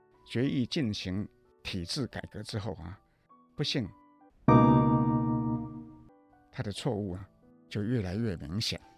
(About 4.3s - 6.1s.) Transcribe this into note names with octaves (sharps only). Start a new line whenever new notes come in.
C#2 B2 A#3 D#4 A#5 D6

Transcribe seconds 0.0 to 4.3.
决议进行体制改革之后啊，不幸